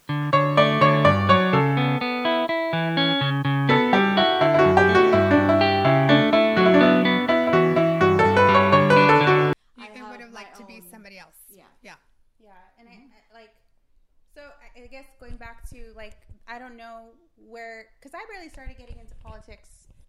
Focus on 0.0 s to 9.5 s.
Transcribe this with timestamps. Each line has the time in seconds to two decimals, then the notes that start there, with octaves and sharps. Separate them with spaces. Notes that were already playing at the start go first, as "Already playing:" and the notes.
0.09 D3
0.33 D3 C#5
0.57 A3 D5
0.81 D3 C#5
1.05 G2 D5
1.29 F#3 C#5
1.53 C#3 A4
1.77 B3
2.01 B3
2.25 E4
2.49 E4
2.73 E3
2.97 C#4
3.21 C#3
3.45 C#3
3.69 B3 A4
3.93 G3 G4
4.17 E4 F#4
4.41 D3 E4
4.54 E4
4.59 F#4
4.65 F#2
4.77 G4
4.89 A3
4.95 F#4
5.13 G2 E4
5.31 D4
5.37 G2
5.49 E4
5.61 G4
5.85 C#3 E4
6.09 A3 D4
6.33 A3 E4
6.56 F#3 F#4
6.66 E4
6.74 D4
6.81 B3 E4
7.05 B3
7.28 B3 E4
7.47 E4
7.53 E3 F#4
7.76 E3 E4
8.00 G2 F#4
8.19 A4
8.24 G2
8.37 B4
8.49 G3
8.54 C#5
8.72 D3 C#5
8.90 B4
8.96 D4
9.09 A4
9.21 D3
9.27 F#4